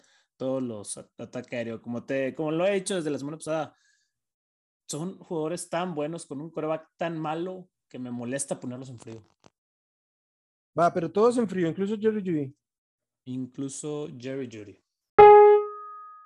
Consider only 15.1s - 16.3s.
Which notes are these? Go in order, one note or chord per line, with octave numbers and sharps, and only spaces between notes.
G#4